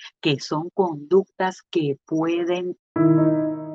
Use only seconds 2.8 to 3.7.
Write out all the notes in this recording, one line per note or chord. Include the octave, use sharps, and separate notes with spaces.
D#3 E4
D#4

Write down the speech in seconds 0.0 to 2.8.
que son conductas que pueden